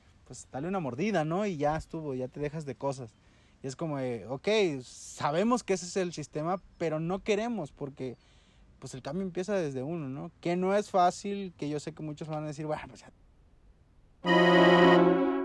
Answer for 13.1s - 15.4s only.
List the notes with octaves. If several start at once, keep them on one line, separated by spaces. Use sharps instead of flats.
F3 C#4 E4 F#4 D#5 B5